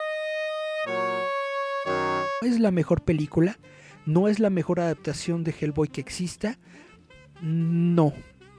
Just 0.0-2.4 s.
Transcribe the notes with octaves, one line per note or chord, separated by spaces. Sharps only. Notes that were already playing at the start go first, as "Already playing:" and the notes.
Already playing: D#5
A#2 F#3 C#5
F#2 D#3 F#3 C#5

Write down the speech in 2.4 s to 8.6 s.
es la mejor película, no es la mejor adaptación de Hellboy que exista. No.